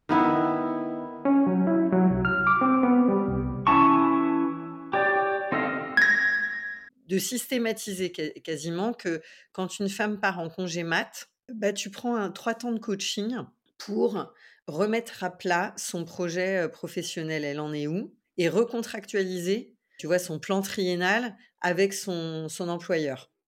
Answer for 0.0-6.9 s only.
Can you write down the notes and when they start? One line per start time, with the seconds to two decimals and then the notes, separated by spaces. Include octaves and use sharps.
0.09 D#3 B3 E4
1.25 C#4
1.47 F#3
1.67 E4
1.93 F#3
2.10 C2
2.25 F6
2.47 D6
2.61 C4
2.83 B3
3.08 G3
3.28 C2
3.67 E3 C#4 E4 A5 C#6
4.93 G4 C#5 D5
5.52 C4 D#4 A4 D#5 F5
5.97 G#6 A#6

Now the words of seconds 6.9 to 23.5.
de systématiser quasiment que quand une femme part en congé mat, bah, tu prends un trois temps de coaching pour remettre à plat son projet euh, professionnel, elle en est où, et recontractualiser, tu vois, son plan triennal avec son, son employeur.